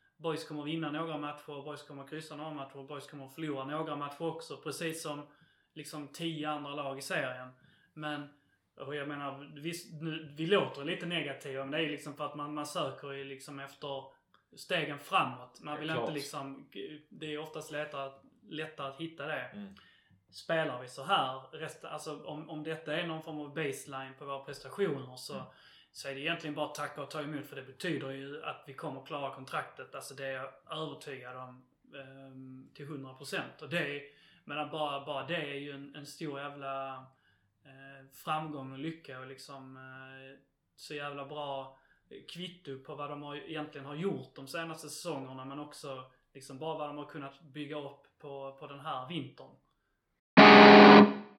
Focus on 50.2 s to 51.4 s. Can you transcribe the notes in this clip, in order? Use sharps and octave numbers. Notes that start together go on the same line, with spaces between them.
G#3 C#4 D4 G4 G#4 F#5